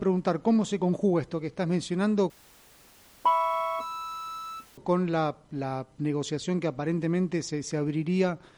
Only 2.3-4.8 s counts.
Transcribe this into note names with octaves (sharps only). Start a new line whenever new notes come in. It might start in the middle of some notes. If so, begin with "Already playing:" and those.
E5 B5 C#6
E6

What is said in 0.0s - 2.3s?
preguntar, ¿cómo se conjuga esto que estás mencionando